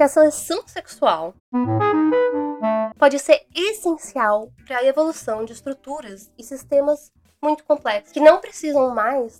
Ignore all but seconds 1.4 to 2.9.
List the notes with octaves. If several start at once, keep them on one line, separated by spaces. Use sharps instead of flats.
B3
A2
G#4
D#4
B4
D4
A3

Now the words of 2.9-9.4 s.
pode ser essencial para a evolução de estruturas e sistemas muito complexos que não precisam mais